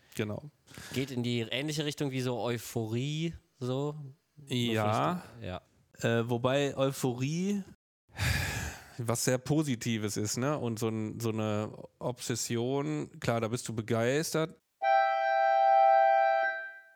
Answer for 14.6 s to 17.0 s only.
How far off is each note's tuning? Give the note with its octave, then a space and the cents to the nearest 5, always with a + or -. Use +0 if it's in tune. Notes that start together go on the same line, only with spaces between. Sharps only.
E5 +0 G5 +0